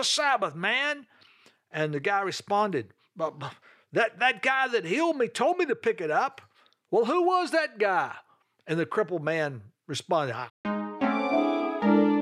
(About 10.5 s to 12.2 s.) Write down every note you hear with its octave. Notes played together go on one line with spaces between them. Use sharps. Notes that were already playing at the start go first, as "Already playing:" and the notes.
G#3 D#4
A3 C4 C#4 F#5 D6
D4 E4 G#4 E5
G#3 D4 E4 A4 A#4 D5